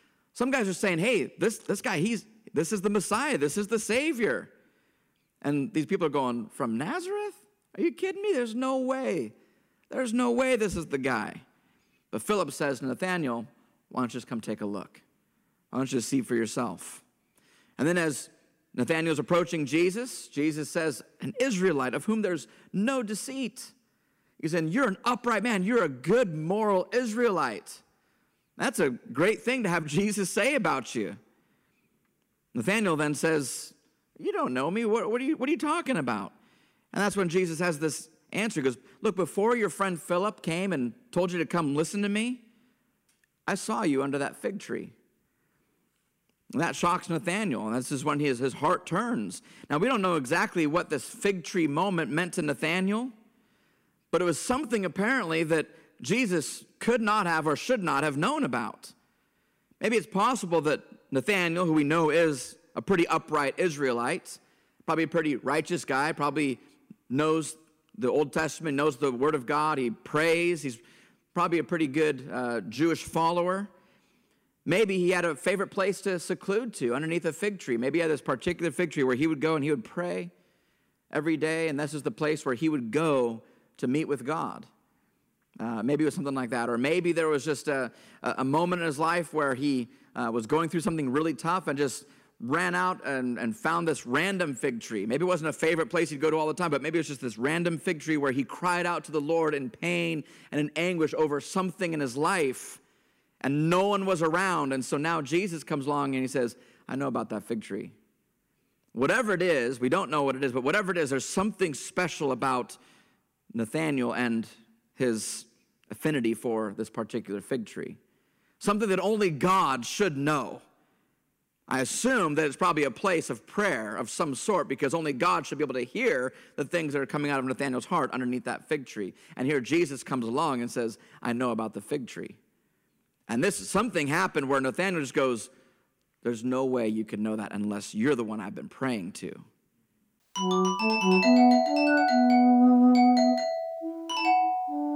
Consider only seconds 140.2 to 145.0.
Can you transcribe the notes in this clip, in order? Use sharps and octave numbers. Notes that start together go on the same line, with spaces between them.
F#3 B5
D6
B5
A3 A5
A5
F#3 B5
A5
B3 E5
F#5
E5
D4 E5
A5
F#6
F#5
B3 E5
F#5
F#5
E5
E5
E4
B5
A5
F#5
D4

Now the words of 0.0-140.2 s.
Some guys are saying, hey, this, this guy, he's, this is the Messiah, this is the Savior. And these people are going, from Nazareth? Are you kidding me? There's no way. There's no way this is the guy. But Philip says to Nathanael, why don't you just come take a look? Why don't you just see for yourself? And then as Nathanael's approaching Jesus, Jesus says, An Israelite of whom there's no deceit. He's saying, You're an upright man. You're a good moral Israelite. That's a great thing to have Jesus say about you. Nathanael then says, You don't know me. What, what, are, you, what are you talking about? And that's when Jesus has this answer. He goes, Look, before your friend Philip came and told you to come listen to me, I saw you under that fig tree. And that shocks Nathanael, and this is when his, his heart turns. Now, we don't know exactly what this fig tree moment meant to Nathanael, but it was something apparently that Jesus could not have or should not have known about. Maybe it's possible that Nathanael, who we know is a pretty upright Israelite, probably a pretty righteous guy, probably knows the Old Testament, knows the Word of God, he prays, he's probably a pretty good uh, Jewish follower. Maybe he had a favorite place to seclude to underneath a fig tree. Maybe he had this particular fig tree where he would go and he would pray every day, and this is the place where he would go to meet with God. Uh, maybe it was something like that. Or maybe there was just a, a moment in his life where he uh, was going through something really tough and just ran out and, and found this random fig tree. Maybe it wasn't a favorite place he'd go to all the time, but maybe it was just this random fig tree where he cried out to the Lord in pain and in anguish over something in his life, and no one was around. And so now Jesus comes along and he says, I know about that fig tree. Whatever it is, we don't know what it is, but whatever it is, there's something special about Nathanael and his affinity for this particular fig tree. Something that only God should know. I assume that it's probably a place of prayer of some sort because only God should be able to hear the things that are coming out of Nathanael's heart underneath that fig tree. And here Jesus comes along and says, I know about the fig tree. And this something happened where Nathanael just goes, There's no way you can know that unless you're the one I've been praying to.